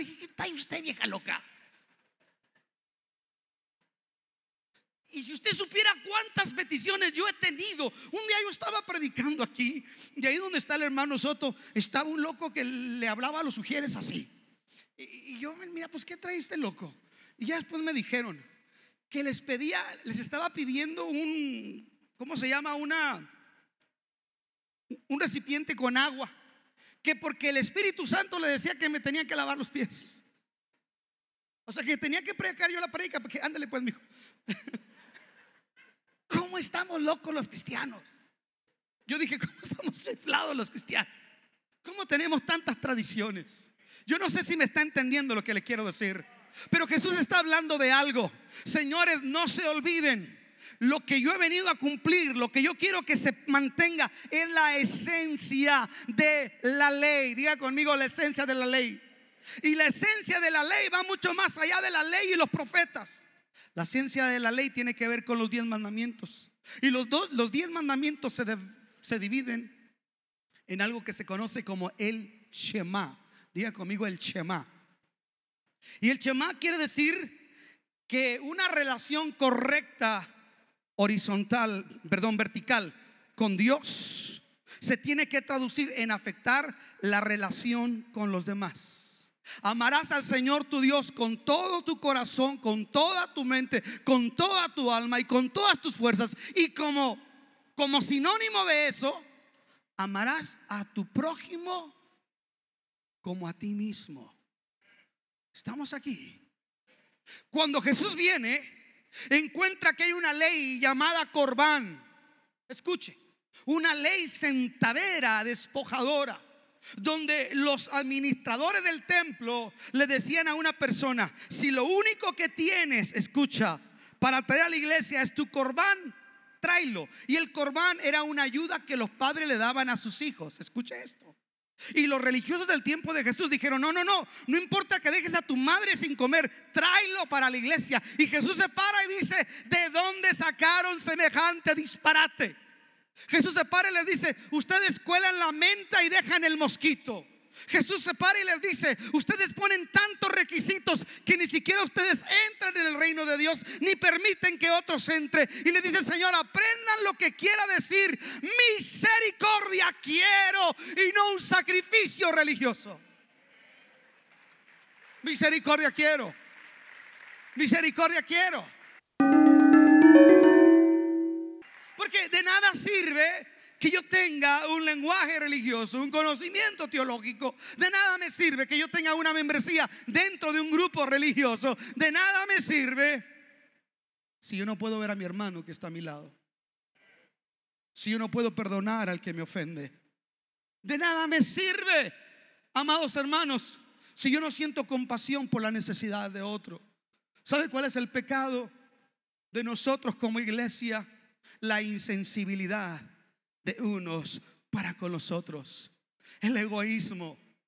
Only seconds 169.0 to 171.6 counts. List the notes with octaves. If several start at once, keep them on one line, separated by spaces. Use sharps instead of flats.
C#4
D#4
C#4
C#4
D#4
D#4
E4
C#5
F#4
E4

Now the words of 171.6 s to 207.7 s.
Porque de nada sirve que yo tenga un lenguaje religioso, un conocimiento teológico. De nada me sirve que yo tenga una membresía dentro de un grupo religioso. De nada me sirve si yo no puedo ver a mi hermano que está a mi lado. Si yo no puedo perdonar al que me ofende. De nada me sirve, amados hermanos, si yo no siento compasión por la necesidad de otro. ¿Sabe cuál es el pecado de nosotros como iglesia? La insensibilidad de unos para con los otros. El egoísmo.